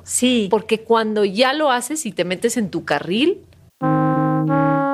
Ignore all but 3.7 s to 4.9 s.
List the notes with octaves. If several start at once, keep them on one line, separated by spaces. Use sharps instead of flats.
D#3 C4
D#3
C#4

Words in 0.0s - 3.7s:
Sí. Porque cuando ya lo haces y te metes en tu carril,